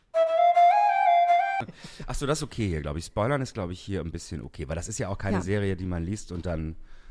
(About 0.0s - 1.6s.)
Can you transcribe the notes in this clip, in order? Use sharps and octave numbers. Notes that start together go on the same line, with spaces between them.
E5
E5
F5
F5
G#5
G5
F5
F5
G5